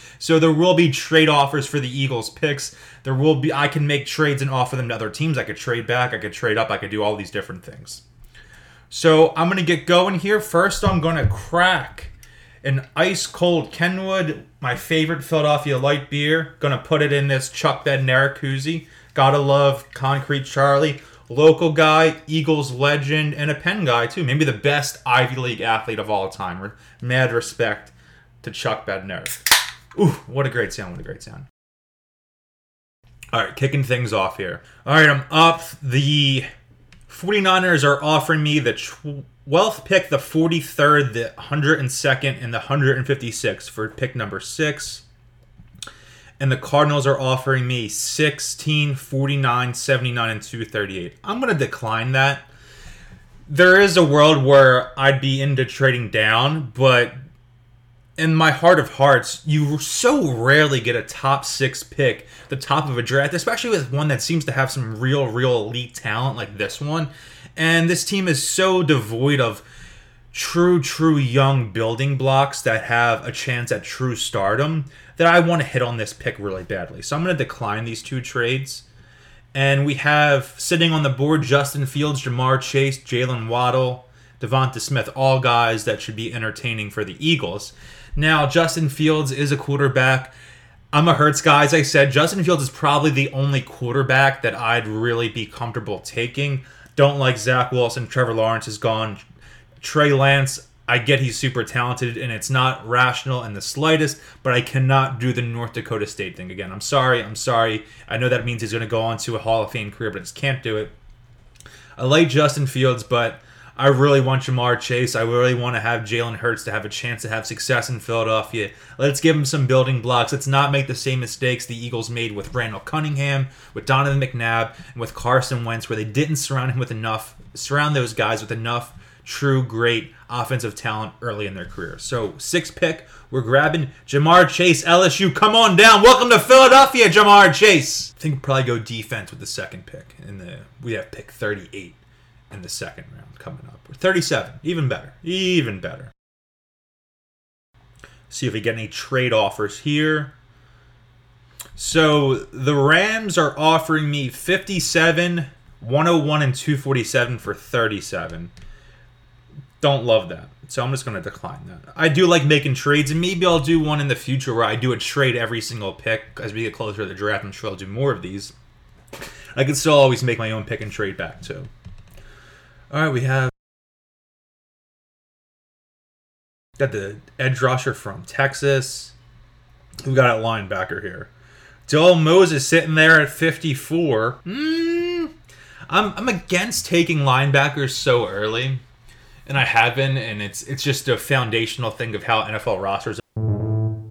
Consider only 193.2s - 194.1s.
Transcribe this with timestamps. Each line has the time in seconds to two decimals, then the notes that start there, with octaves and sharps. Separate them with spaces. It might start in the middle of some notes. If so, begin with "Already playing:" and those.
193.36 A2
193.48 G#2
193.60 A2